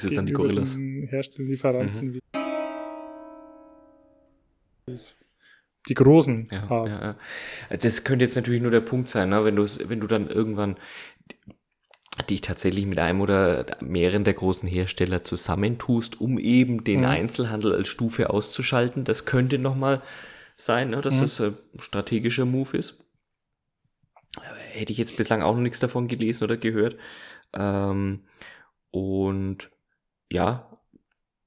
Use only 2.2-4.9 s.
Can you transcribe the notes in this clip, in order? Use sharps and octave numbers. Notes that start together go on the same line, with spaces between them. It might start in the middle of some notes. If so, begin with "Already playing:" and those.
C#4 D#4 E4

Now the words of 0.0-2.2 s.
jetzt an die Gorillas. Hersteller, Lieferanten, mhm. wie